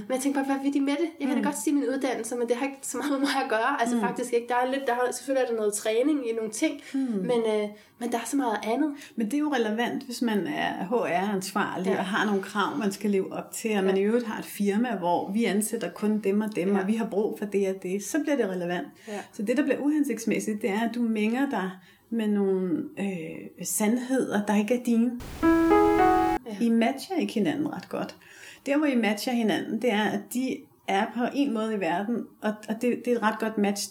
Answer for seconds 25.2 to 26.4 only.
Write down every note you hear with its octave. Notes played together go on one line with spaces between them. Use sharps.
E4
G#4
F#4